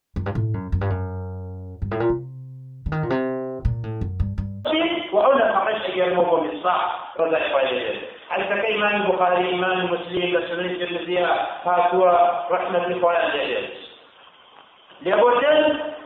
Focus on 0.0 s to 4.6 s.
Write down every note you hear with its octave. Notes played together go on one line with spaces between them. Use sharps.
F#2
G2
A2
F#2
F#2
G2
F#2
G2
A2
A#2
C3
D3
D#3
A#2
C3
A#2
A2
F#2
G2
G2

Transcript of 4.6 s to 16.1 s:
بین و ئەو نەفەقەش ئەگەرمەوە بۆ میساق ڕزای خوای ئیمانی بوخاری ئیمانی مسلیم لە سنەی ترمذیە هاتووە ڕەحمەتی خۆیان لێدێت لێبوردن